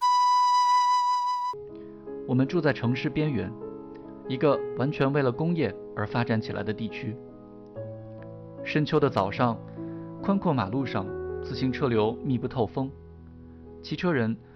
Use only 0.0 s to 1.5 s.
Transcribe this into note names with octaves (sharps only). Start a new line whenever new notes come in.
B5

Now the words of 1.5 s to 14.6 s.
我们住在城市边缘，一个完全为了工业而发展起来的地区。深秋的早上，宽阔马路上，自行车流密不透风。骑车人